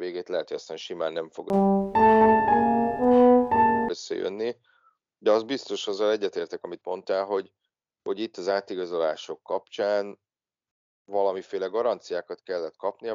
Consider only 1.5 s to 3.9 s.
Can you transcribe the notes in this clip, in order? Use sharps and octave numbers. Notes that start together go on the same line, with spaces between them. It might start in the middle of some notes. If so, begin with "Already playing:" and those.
Already playing: G3
A3 A5
A5
A#3 G#5
B3
A#3 A5